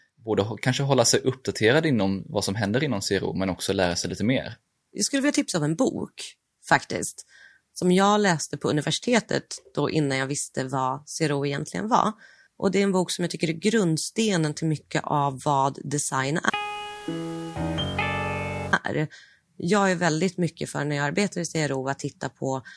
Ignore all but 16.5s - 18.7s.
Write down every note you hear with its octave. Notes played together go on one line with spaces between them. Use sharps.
G#4
E3
E2 D#4
F#1 G7
G#4 A4 D5